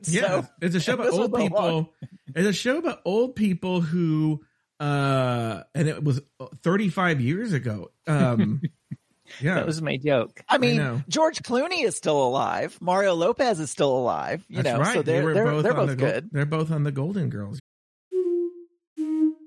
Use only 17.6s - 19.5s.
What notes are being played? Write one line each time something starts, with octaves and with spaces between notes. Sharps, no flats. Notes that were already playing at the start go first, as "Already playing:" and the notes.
F#4
F4
D#4